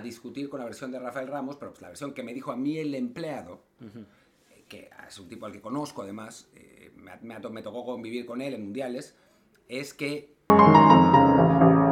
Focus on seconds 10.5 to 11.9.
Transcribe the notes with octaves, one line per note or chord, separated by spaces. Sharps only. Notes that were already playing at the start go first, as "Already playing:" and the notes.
Already playing: F#2 G#3 C#6
C6
D#3
A#5
F2 A#5
C#3 A#5
A1
A1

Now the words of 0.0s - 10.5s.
discutir con la versión de Rafael Ramos, pero pues la versión que me dijo a mí el empleado, que es un tipo al que conozco además, eh, me, me, tocó convivir con él en mundiales, es que